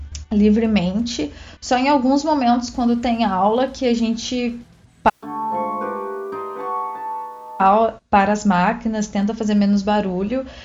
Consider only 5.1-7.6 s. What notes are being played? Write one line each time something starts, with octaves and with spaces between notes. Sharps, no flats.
D3 A3
G#2 F4 C5 C#6
E4 G4 A#4 B4
D#4 D5 G5 C6
B4 F#5 A5 C#6
A5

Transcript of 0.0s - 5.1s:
livremente. Só em alguns momentos, quando tem aula, que a gente